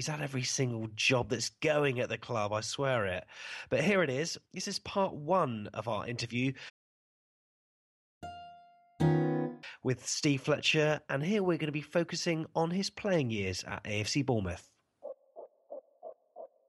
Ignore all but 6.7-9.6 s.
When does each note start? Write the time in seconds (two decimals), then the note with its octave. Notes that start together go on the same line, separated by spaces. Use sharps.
8.23 F5
9.00 D#3 B3 C#4 F4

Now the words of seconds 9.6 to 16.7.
with Steve Fletcher, and here we're going to be focusing on his playing years at AFC Bournemouth.